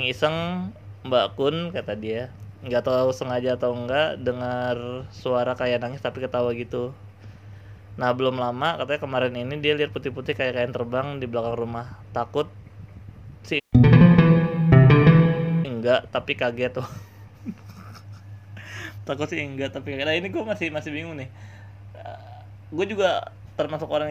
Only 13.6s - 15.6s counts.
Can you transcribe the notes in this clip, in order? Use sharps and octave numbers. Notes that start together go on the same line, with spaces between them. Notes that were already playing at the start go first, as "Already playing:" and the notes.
B2
D3
E3
F3
E3
C3
D3
E3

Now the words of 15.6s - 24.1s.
enggak tapi kaget tuh. Takut sih enggak tapi kaget. Nah ini gue masih masih bingung nih. Gue juga termasuk orang